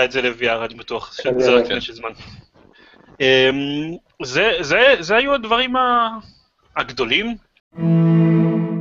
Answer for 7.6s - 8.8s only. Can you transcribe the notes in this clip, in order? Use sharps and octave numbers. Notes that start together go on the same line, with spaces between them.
E3 A3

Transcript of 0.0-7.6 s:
את זה ל-VR, אני בטוח, שזה רק עניין של זמן. אמ, זה- זה זה היו הדברים הגדולים,